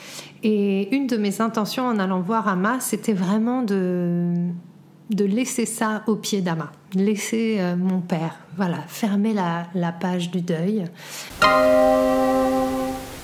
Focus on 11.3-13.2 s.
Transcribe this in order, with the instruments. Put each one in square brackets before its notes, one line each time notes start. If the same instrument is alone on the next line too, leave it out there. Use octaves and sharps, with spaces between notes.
[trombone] C4 [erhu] G4 [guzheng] D#5 [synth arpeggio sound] C6 F6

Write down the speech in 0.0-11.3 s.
Et une de mes intentions en allant voir Ama, c'était vraiment de, de laisser ça au pied d'Ama, laisser mon père, voilà, fermer la, page du deuil,